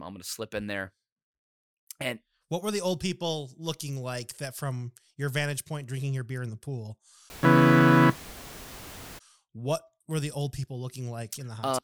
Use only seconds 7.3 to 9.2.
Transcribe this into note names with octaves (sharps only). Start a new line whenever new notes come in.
C#3 E3 B3